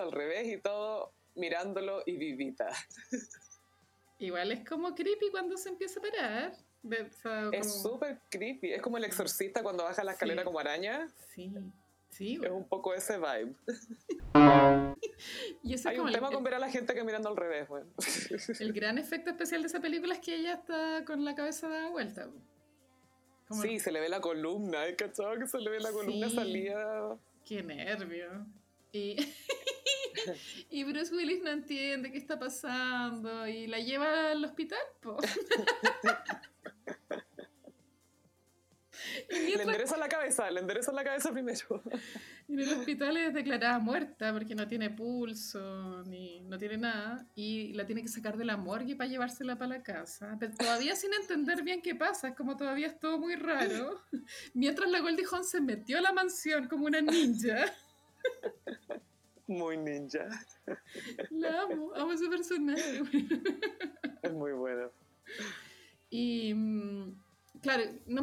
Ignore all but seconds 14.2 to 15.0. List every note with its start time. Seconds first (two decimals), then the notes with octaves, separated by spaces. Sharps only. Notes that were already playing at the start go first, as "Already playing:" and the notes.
14.35 D3
14.47 C#3